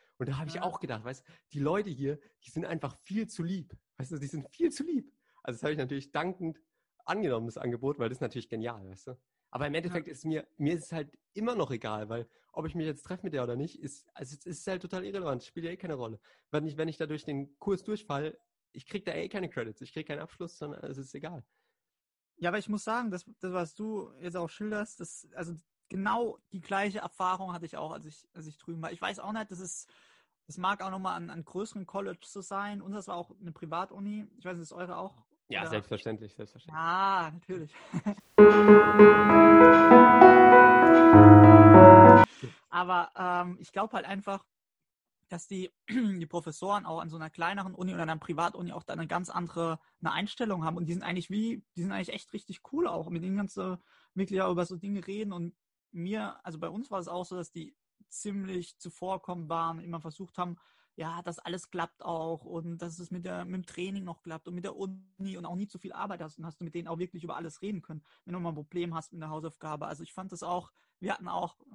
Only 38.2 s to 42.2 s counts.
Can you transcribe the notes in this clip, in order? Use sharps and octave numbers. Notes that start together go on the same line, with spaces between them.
G#3
G#3
G#3
E4
B4
B3
F#4
B4
E4
G#2
E4
F#3
B3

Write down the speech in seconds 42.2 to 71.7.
Aber ähm, ich glaube halt einfach, dass die, die Professoren auch an so einer kleineren Uni oder einer Privatuni auch da eine ganz andere eine Einstellung haben und die sind eigentlich wie, die sind eigentlich echt richtig cool auch. Mit denen kannst du wirklich auch über so Dinge reden und mir, also bei uns war es auch so, dass die ziemlich zuvorkommen waren, immer versucht haben, ja, dass alles klappt auch und dass es mit, der, mit dem Training noch klappt und mit der Uni und auch nie zu viel Arbeit hast und hast du mit denen auch wirklich über alles reden können, wenn du mal ein Problem hast mit der Hausaufgabe. Also ich fand das auch, wir hatten auch